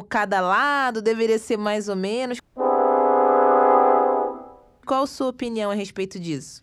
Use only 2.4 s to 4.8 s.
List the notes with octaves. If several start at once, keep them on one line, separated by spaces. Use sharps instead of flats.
B3 C4 D4 E4 G4 G#4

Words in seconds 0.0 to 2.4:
Cada lado deveria ser mais ou menos?